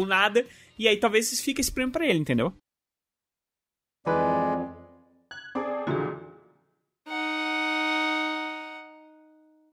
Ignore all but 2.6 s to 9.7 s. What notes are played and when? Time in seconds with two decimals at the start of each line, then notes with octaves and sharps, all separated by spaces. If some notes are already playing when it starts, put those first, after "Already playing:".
4.06 F2 E3 G#3 B4 D5
5.31 F#6 G#6
5.55 C4 G#4 A4 D5
5.87 F2 A#2 D3 E3 F#4 G#4
7.08 D#4 F#5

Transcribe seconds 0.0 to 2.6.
nada. E aí talvez fique esse prêmio pra ele, entendeu?